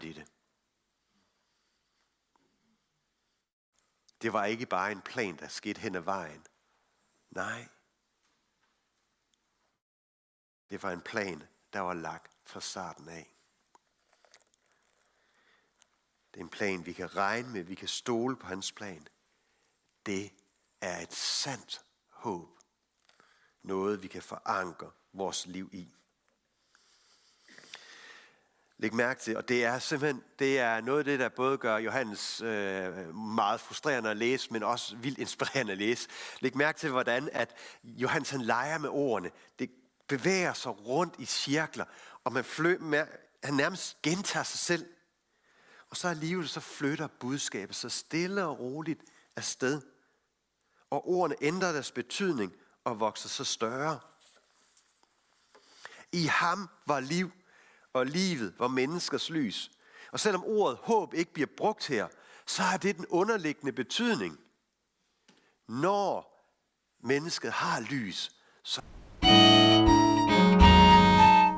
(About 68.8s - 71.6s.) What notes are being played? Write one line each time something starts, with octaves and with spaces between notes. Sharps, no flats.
A2 G3 D4 E4 D#5 F#5
D4 A#5
F#3 G#3 D#4
G1 D#2 D#4 A#5
A5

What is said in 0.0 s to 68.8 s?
i det. Det var ikke bare en plan, der skete hen ad vejen. Nej. Det var en plan, der var lagt fra starten af. Det er en plan, vi kan regne med, vi kan stole på hans plan. Det er et sandt håb. Noget, vi kan forankre vores liv i. Læg mærke til, og det er simpelthen det er noget af det, der både gør Johannes øh, meget frustrerende at læse, men også vildt inspirerende at læse. Læg mærke til, hvordan at Johannes han leger med ordene. Det bevæger sig rundt i cirkler, og man flø, med, han nærmest gentager sig selv. Og så alligevel så flytter budskabet så stille og roligt afsted. Og ordene ændrer deres betydning og vokser så større. I ham var liv, og livet var menneskers lys. Og selvom ordet håb ikke bliver brugt her, så har det den underliggende betydning. Når mennesket har lys, så